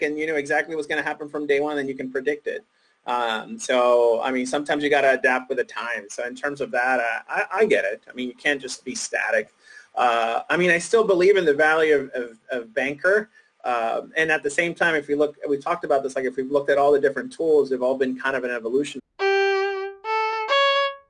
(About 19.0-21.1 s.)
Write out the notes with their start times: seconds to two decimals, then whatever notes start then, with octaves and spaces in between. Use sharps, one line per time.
19.19 G4
20.06 A4
20.48 C#5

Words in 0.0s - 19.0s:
and you knew exactly what's going to happen from day one, then you can predict it. Um, so, I mean, sometimes you got to adapt with the times. So, in terms of that, uh, I, I get it. I mean, you can't just be static. Uh, I mean, I still believe in the value of, of, of banker. Um, and at the same time, if we look, we talked about this, like if we've looked at all the different tools, they've all been kind of an evolution